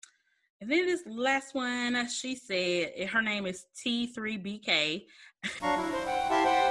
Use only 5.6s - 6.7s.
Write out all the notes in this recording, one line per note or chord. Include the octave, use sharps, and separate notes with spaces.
F#3 D4 F5 A#5 C#6
E4
C5
F#5 G5
E4 G4 E5 F5 A5 C6
C5 F#5 G5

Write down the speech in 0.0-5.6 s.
And then this last one, she said, her name is T3BK.